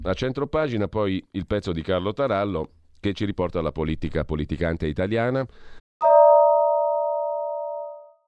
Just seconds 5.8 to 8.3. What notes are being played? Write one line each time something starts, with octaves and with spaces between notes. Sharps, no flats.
D5 E5 A#5 D#6